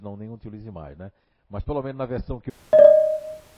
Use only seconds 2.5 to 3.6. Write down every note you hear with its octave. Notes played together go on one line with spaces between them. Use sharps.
D#5
D5
D#5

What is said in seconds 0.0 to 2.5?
não nem utilizem mais, né? Mas pelo menos na versão que